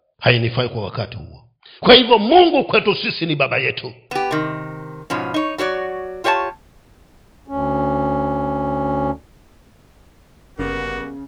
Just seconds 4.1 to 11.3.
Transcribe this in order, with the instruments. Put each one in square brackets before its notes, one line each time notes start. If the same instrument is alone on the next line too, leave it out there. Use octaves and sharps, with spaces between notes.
[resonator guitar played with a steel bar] B3 G4
C3 D#3
G#2 B2 F3 C#4
D#4 C#5
F#3 F#4 C#5 D5
F4 G4 C#5 F#5 A5
[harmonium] D2 C#4
[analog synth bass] G1 [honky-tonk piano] C#3 [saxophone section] G3 A#3 B3 [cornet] F#4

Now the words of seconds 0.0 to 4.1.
hainifai kwa wakati huo. Kwa hivyo mungu kwetu sisi ni baba yetu.